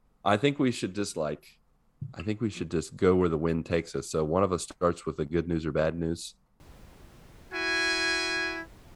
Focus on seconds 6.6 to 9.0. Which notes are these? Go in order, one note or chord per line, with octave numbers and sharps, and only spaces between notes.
E4 F#4 G#5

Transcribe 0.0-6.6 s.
I think we should just like, I think we should just go where the wind takes us. So one of us starts with the good news or bad news,